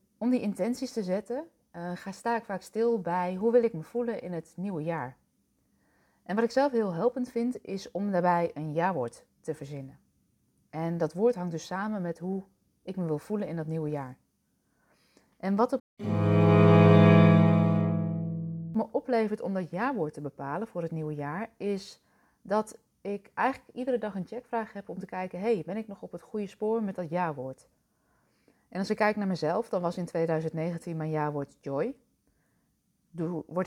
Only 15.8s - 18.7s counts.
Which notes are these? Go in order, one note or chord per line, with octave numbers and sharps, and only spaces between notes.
G#2 E3 G#3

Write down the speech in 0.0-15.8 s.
om die intenties te zetten, uh, ga, sta ik vaak stil bij hoe wil ik me voelen in het nieuwe jaar. En wat ik zelf heel helpend vind, is om daarbij een ja-woord te verzinnen. En dat woord hangt dus samen met hoe ik me wil voelen in dat nieuwe jaar. En wat het